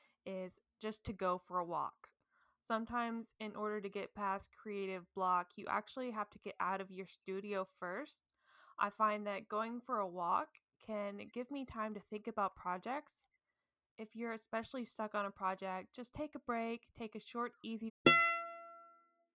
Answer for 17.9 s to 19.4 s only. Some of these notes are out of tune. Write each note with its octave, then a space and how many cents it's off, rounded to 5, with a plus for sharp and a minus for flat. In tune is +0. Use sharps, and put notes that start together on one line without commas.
E5 +45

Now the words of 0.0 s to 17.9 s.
is just to go for a walk. Sometimes in order to get past creative block, you actually have to get out of your studio first. I find that going for a walk can give me time to think about projects if you're especially stuck on a project, just take a break, take a short, easy